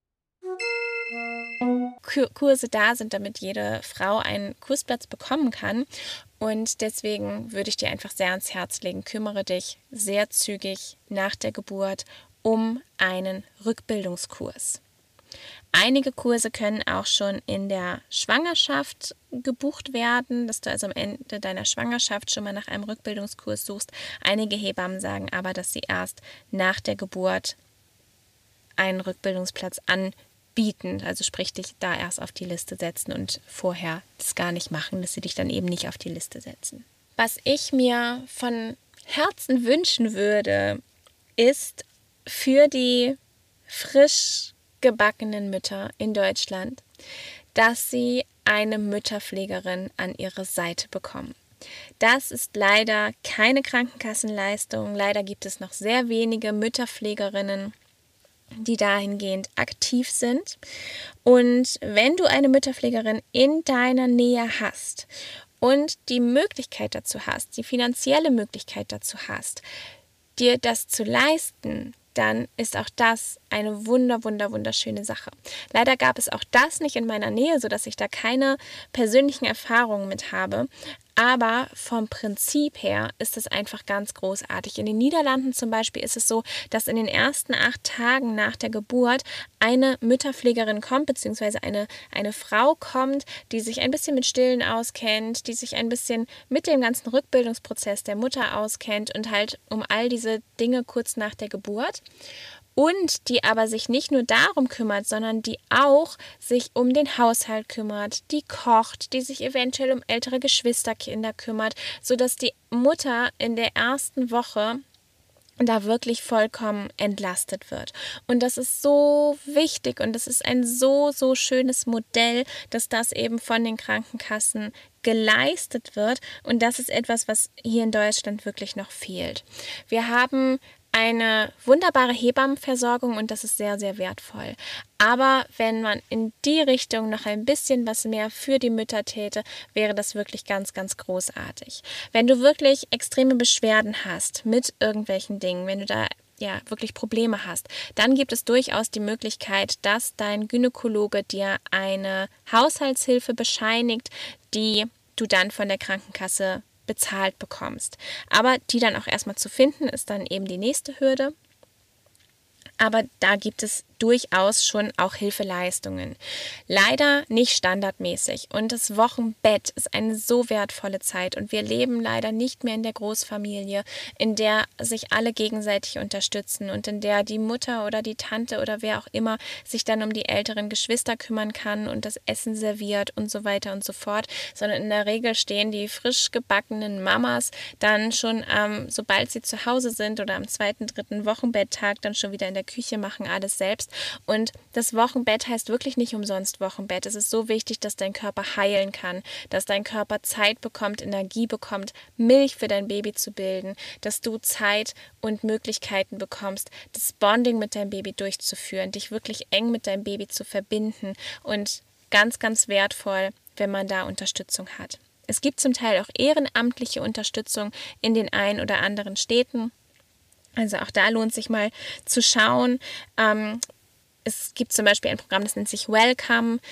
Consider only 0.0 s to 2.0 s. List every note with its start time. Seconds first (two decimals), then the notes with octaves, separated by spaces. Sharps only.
0.43 F#4
0.59 A#4 C7 E7
1.10 A#3
1.61 B3 F#5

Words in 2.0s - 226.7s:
Kurse da sind, damit jede Frau einen Kursplatz bekommen kann. Und deswegen würde ich dir einfach sehr ans Herz legen, kümmere dich sehr zügig nach der Geburt um einen Rückbildungskurs. Einige Kurse können auch schon in der Schwangerschaft gebucht werden, dass du also am Ende deiner Schwangerschaft schon mal nach einem Rückbildungskurs suchst. Einige Hebammen sagen aber, dass sie erst nach der Geburt einen Rückbildungsplatz anbieten bieten. Also sprich dich da erst auf die Liste setzen und vorher das gar nicht machen, dass sie dich dann eben nicht auf die Liste setzen. Was ich mir von Herzen wünschen würde, ist für die frisch gebackenen Mütter in Deutschland, dass sie eine Mütterpflegerin an ihre Seite bekommen. Das ist leider keine Krankenkassenleistung. Leider gibt es noch sehr wenige Mütterpflegerinnen die dahingehend aktiv sind. Und wenn du eine Mütterpflegerin in deiner Nähe hast und die Möglichkeit dazu hast, die finanzielle Möglichkeit dazu hast, dir das zu leisten, dann ist auch das eine wunder, wunder, wunderschöne Sache. Leider gab es auch das nicht in meiner Nähe, sodass ich da keine persönlichen Erfahrungen mit habe. Aber vom Prinzip her ist es einfach ganz großartig. In den Niederlanden zum Beispiel ist es so, dass in den ersten acht Tagen nach der Geburt eine Mütterpflegerin kommt, beziehungsweise eine, eine Frau kommt, die sich ein bisschen mit Stillen auskennt, die sich ein bisschen mit dem ganzen Rückbildungsprozess der Mutter auskennt und halt um all diese Dinge kurz nach der Geburt und die aber sich nicht nur darum kümmert, sondern die auch sich um den Haushalt kümmert, die kocht, die sich eventuell um ältere Geschwisterkinder kümmert, sodass die Mutter in der ersten Woche da wirklich vollkommen entlastet wird. Und das ist so wichtig und das ist ein so, so schönes Modell, dass das eben von den Krankenkassen geleistet wird. Und das ist etwas, was hier in Deutschland wirklich noch fehlt. Wir haben eine wunderbare Hebammenversorgung und das ist sehr, sehr wertvoll. Aber wenn man in die Richtung noch ein bisschen was mehr für die Mütter täte, wäre das wirklich ganz, ganz großartig. Wenn du wirklich extreme Beschwerden hast mit irgendwelchen Dingen, wenn du da ja, wirklich Probleme hast, dann gibt es durchaus die Möglichkeit, dass dein Gynäkologe dir eine Haushaltshilfe bescheinigt, die du dann von der Krankenkasse bezahlt bekommst. Aber die dann auch erstmal zu finden, ist dann eben die nächste Hürde. Aber da gibt es durchaus schon auch Hilfeleistungen. Leider nicht standardmäßig. Und das Wochenbett ist eine so wertvolle Zeit. Und wir leben leider nicht mehr in der Großfamilie, in der sich alle gegenseitig unterstützen und in der die Mutter oder die Tante oder wer auch immer sich dann um die älteren Geschwister kümmern kann und das Essen serviert und so weiter und so fort. Sondern in der Regel stehen die frisch gebackenen Mamas dann schon, ähm, sobald sie zu Hause sind oder am zweiten, dritten Wochenbetttag dann schon wieder in der Küche machen alles selbst und das Wochenbett heißt wirklich nicht umsonst Wochenbett. Es ist so wichtig, dass dein Körper heilen kann, dass dein Körper Zeit bekommt, Energie bekommt, Milch für dein Baby zu bilden, dass du Zeit und Möglichkeiten bekommst, das Bonding mit deinem Baby durchzuführen, dich wirklich eng mit deinem Baby zu verbinden und ganz, ganz wertvoll, wenn man da Unterstützung hat. Es gibt zum Teil auch ehrenamtliche Unterstützung in den ein oder anderen Städten. Also auch da lohnt sich mal zu schauen. Ähm, es gibt zum Beispiel ein Programm, das nennt sich Welcome.